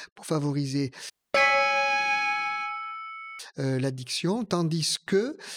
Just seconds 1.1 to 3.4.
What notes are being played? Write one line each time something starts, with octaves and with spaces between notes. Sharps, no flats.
C#5 G#5 E6 B6 C#7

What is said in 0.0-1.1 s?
pour favoriser